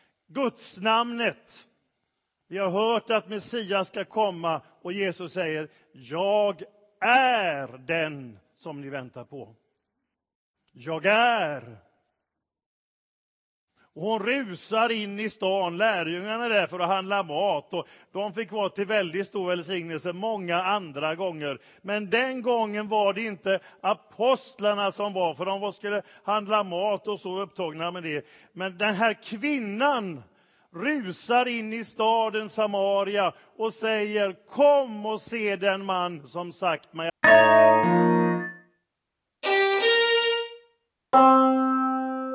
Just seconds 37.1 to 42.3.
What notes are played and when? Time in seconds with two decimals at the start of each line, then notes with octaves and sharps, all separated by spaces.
37.24 A2 D#4 C#5 E5 A#5 A6
37.83 F3 A#3
39.44 G4
39.80 A#4
41.13 C4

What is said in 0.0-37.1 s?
Guds namnet. Vi har hört att Messias ska komma och Jesus säger, jag är den som ni väntar på. Jag är. Och hon rusar in i stan, lärjungarna är där för att handla mat och de fick vara till väldigt stor välsignelse många andra gånger. Men den gången var det inte apostlarna som var, för de skulle handla mat och så upptagna med det. Men den här kvinnan rusar in i staden Samaria och säger kom och se den man som sagt mig